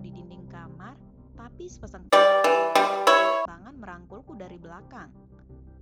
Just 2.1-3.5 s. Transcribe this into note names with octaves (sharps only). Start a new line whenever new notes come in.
G3 D5
E3
G3
E4 C#5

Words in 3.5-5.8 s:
tangan merangkulku dari belakang.